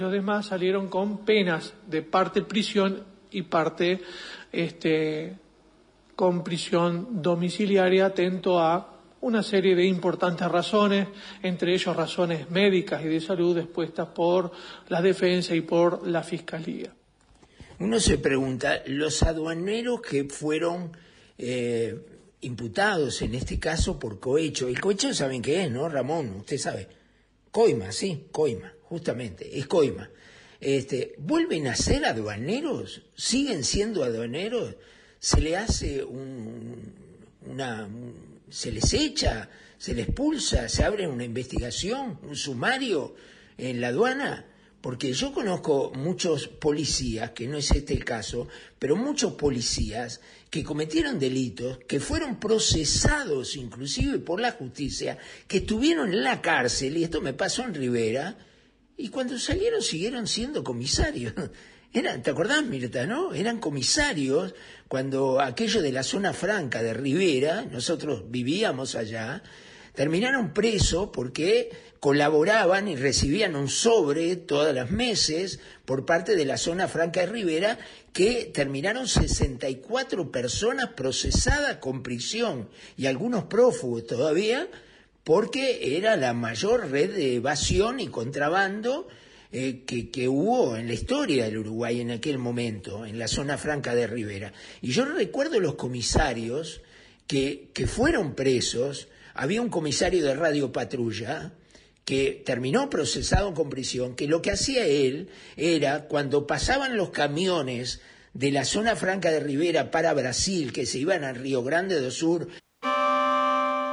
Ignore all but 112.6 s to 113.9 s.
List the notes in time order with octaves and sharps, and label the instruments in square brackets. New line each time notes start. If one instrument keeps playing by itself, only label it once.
[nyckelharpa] C4 D5